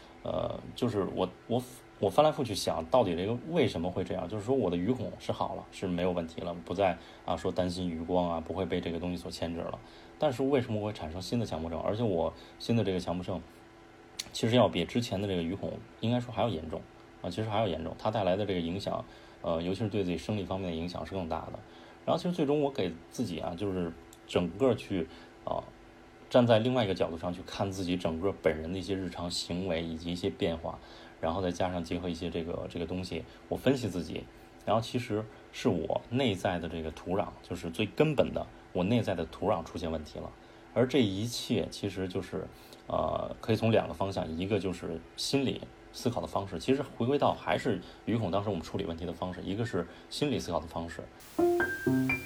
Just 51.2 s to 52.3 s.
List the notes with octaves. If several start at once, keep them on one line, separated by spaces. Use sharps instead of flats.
F4
G6
C3
D7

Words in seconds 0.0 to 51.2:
呃，就是我我。我翻来覆去想，到底这个为什么会这样？就是说，我的鱼孔是好了，是没有问题了，不再啊说担心余光啊，不会被这个东西所牵制了。但是为什么会产生新的强迫症？而且我新的这个强迫症，其实要比之前的这个鱼孔应该说还要严重其实还要严重。它带来的这个影响，呃，尤其是对自己生理方面的影响是更大的。然后，其实最终我给自己啊，就是整个去啊，站在另外一个角度上去看自己整个本人的一些日常行为以及一些变化。然后再加上结合一些这个这个东西，我分析自己，然后其实是我内在的这个土壤，就是最根本的，我内在的土壤出现问题了。而这一切其实就是，呃，可以从两个方向，一个就是心理思考的方式，其实回归到还是于孔当时我们处理问题的方式，一个是心理思考的方式，